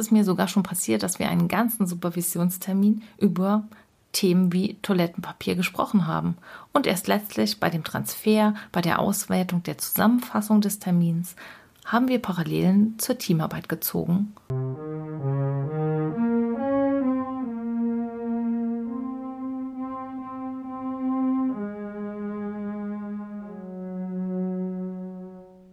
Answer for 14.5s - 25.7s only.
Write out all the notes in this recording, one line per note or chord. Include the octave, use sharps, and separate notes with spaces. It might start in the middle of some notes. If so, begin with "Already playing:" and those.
Already playing: C3
D#3
C#3
D#3
A#3
C#4
C4
A#3
C4
C4
C4
C4
G#3
F#3